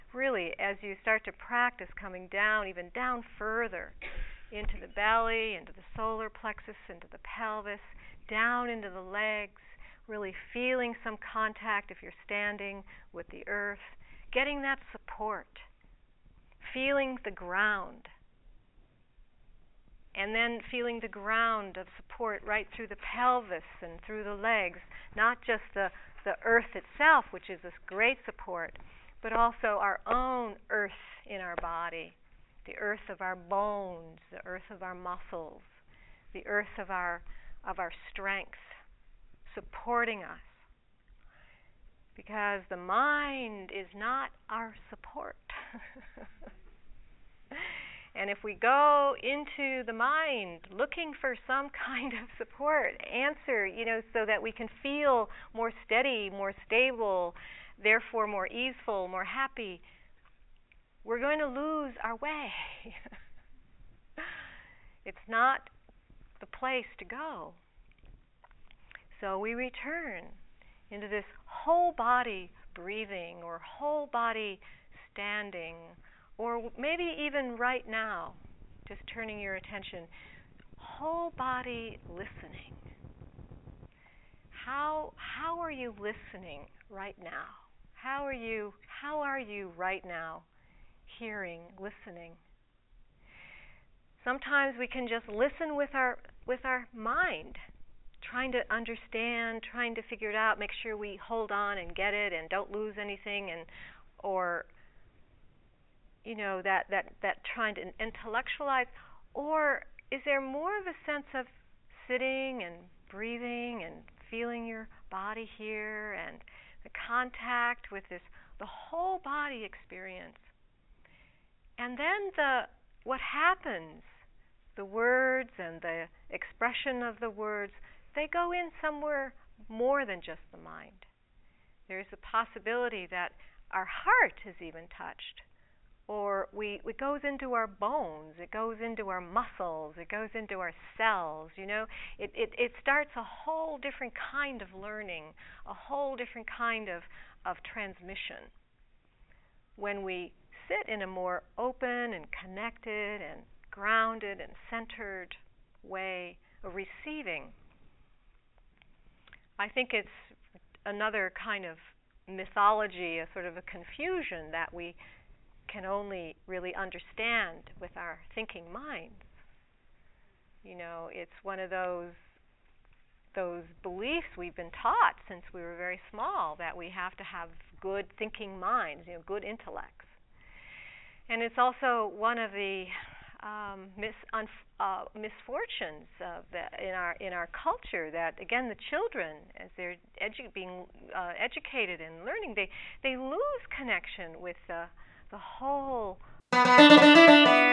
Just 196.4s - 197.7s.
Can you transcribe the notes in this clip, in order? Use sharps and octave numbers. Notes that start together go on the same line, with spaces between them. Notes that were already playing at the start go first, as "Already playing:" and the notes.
B3
B3
D4
D4
B3
D4
E4
D4
B3